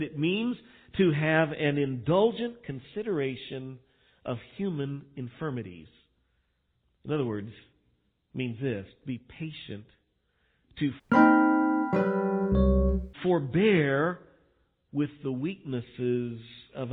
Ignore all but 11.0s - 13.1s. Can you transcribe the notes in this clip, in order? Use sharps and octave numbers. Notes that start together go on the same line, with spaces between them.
A#3 C4 D#4 G5 B5 F6
F#3 G3 B4
C2 C#5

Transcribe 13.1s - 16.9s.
forbear with the weaknesses of